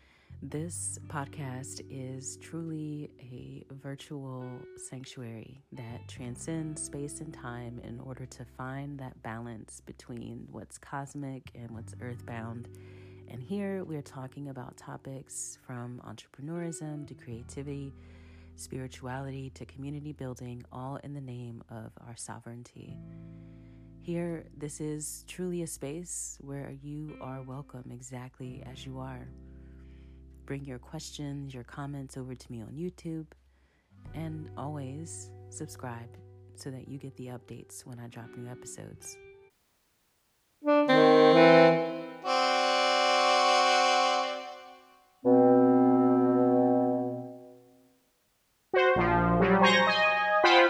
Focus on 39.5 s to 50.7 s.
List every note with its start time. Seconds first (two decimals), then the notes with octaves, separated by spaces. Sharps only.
40.64 D4
40.89 D#3 C4
41.34 E3
42.25 C4 F#4 D5
45.24 B2 C4
48.73 F#4 C5
48.96 A#1 F3
49.40 F#3 G3
49.61 C5 G#5 A#5 C#6 G6 A#6
49.87 D#5 G#5
50.43 F4 C5 F#5 G5 B5 B6